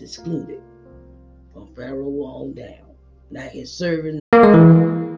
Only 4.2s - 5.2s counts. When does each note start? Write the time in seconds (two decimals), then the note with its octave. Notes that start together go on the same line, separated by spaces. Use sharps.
4.33 A#3
4.43 G#3
4.54 E3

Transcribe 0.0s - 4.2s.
excluded from Pharaoh on down. Not his servant,